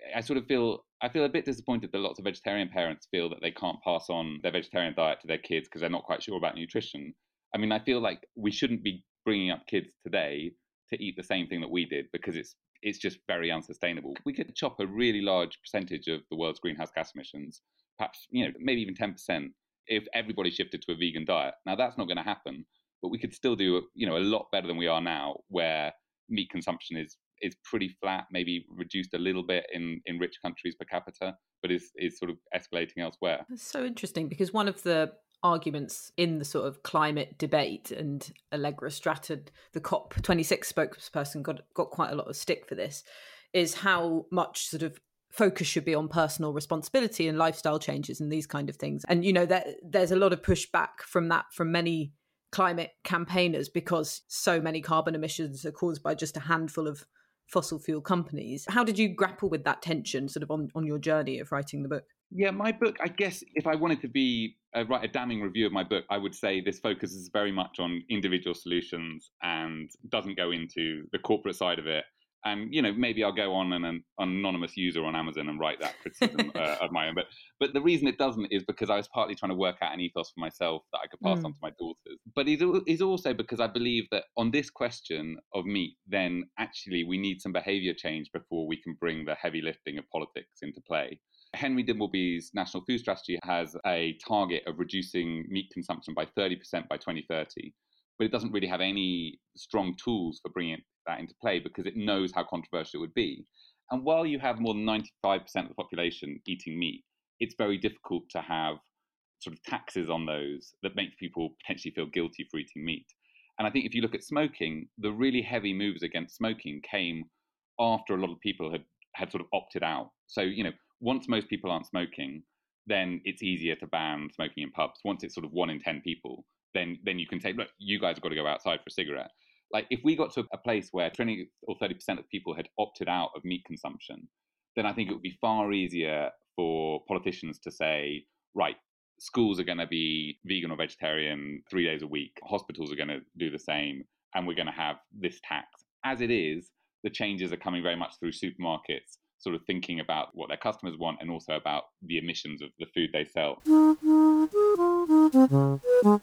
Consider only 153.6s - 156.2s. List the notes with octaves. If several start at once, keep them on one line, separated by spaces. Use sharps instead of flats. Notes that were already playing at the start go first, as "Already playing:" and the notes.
D#4
D#4
G#4
F4
D#4
C4
C#3
B4
G#3